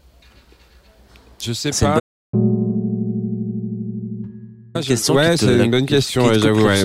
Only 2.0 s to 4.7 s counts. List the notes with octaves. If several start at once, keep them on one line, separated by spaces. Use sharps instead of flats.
A#2 F#3 G#3 A3 F#4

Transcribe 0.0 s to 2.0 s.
Je sais C'est une pas.